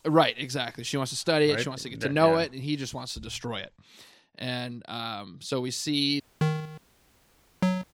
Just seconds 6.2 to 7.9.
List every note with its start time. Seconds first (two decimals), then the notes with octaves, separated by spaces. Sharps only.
6.41 D#3
7.62 F#3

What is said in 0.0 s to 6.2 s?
Right, exactly. She wants to study it. Right. She wants to get to know yeah. it, and he just wants to destroy it. And um, so we see